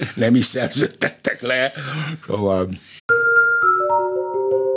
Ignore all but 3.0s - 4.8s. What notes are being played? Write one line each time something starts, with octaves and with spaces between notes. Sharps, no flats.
A#4 F6
A#4
F6
A#4
F#4 E6
D5
A#5
F#4
C5
G4
C5